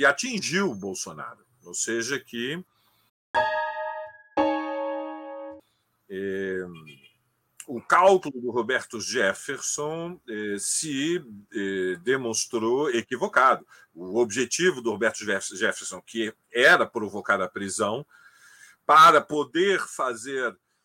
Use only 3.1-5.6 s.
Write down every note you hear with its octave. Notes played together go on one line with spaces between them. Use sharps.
D#5 A5 A#5 G#6
D#4 C#5 G#5 A5